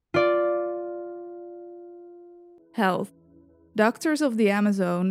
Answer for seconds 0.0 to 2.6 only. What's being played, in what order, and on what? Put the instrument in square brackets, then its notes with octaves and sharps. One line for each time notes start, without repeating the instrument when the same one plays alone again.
[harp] F4 D5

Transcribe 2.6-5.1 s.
health. Doctors of the Amazon,